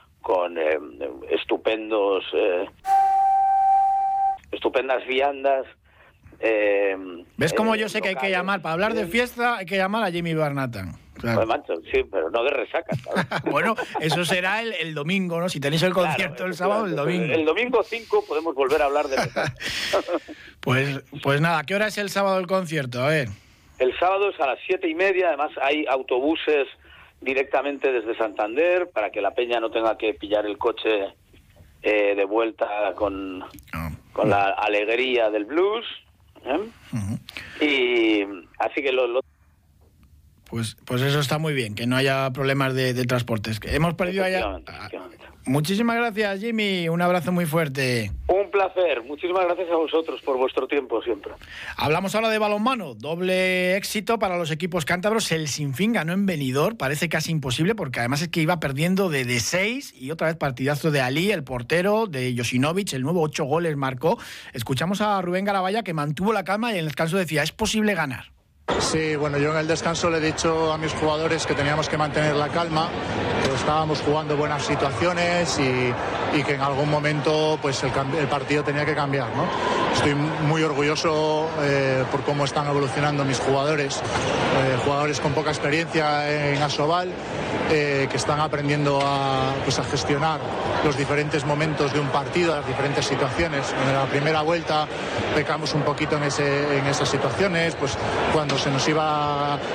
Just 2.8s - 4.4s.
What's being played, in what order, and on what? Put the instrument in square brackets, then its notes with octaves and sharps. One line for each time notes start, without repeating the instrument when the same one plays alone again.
[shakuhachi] G5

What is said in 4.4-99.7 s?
estupendas viandas. eh, ¿Ves cómo eh, yo sé que hay que llamar? Para hablar de fiesta hay que llamar a Jimmy Barnatan. Claro. Pues, sí, pero no de resaca. bueno, eso será el, el domingo, ¿no? Si tenéis el concierto Claro, el sábado, el domingo. El domingo 5 podemos volver a hablar de resaca. Pues, pues nada, ¿qué hora es el sábado el concierto? A ver. El sábado es a las siete y media, además hay autobuses directamente desde Santander para que la peña no tenga que pillar el coche eh, de vuelta con, con la alegría del blues. ¿eh? Y así que lo, lo- Pues, pues eso está muy bien, que no haya problemas de, de transportes. Que Hemos perdido allá. Muchísimas gracias, Jimmy. Un abrazo muy fuerte. un placer. Muchísimas gracias a vosotros por vuestro tiempo siempre. Hablamos ahora de balonmano. Doble éxito para los equipos cántabros. El Sinfín ganó en Benidorm. Parece casi imposible porque además es que iba perdiendo de, de seis y otra vez partidazo de Ali, el portero, de Josinovic. El nuevo ocho goles marcó. Escuchamos a Rubén Garabaya que mantuvo la calma y en el descanso decía, es posible ganar. Sí, bueno, yo en el descanso le he dicho a mis jugadores que teníamos que mantener la calma, que estábamos jugando buenas situaciones y, que en algún momento pues el, el partido tenía que cambiar. ¿no? Estoy muy orgulloso eh, por cómo están evolucionando mis jugadores, eh, jugadores con poca experiencia en Asobal, eh, que están aprendiendo a, pues, a gestionar los diferentes momentos de un partido, las diferentes situaciones. En la primera vuelta pecamos un poquito en, en esas situaciones, pues cuando se nos iba